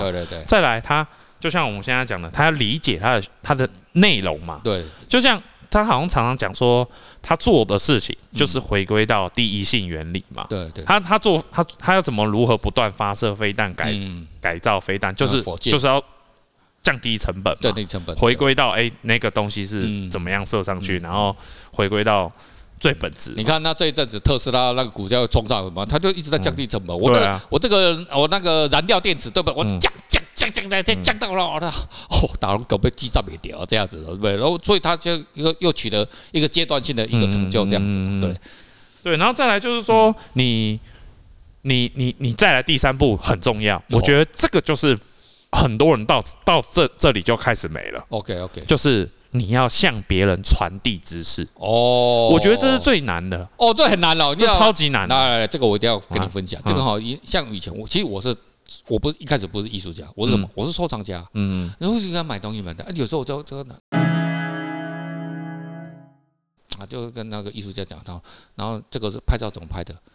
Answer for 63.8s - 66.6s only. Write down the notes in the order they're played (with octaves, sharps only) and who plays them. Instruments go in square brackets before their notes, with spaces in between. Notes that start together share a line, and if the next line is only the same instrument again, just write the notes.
[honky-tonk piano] C#3 E3 D#4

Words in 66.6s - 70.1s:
啊就跟那个艺术家讲到，然后这个是拍照怎么拍的？